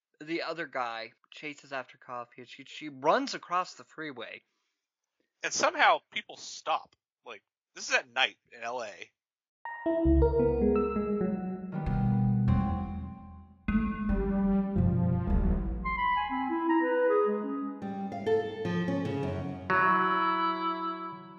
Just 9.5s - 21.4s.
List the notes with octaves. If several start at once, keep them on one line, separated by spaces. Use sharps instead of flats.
A#5
E4
C#2
A#4
B3
G#3
E6
G#3
F#3
D#3 G3 B3
B2
E2 F#3 G#3 C4
G#3 A3
F3 G3 C#4
F#2 B2 F3
D1 A1 F#3
C6
B5
G#5
C4
E4
A#5
B4
G#4
G#3
C#4
G3
F5
A4
F3
C#4
C#3
F#2
F#3 E4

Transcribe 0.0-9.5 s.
the other guy chases after Coffy. and She she runs across the freeway. and somehow people stop. Like this is at night in L.A.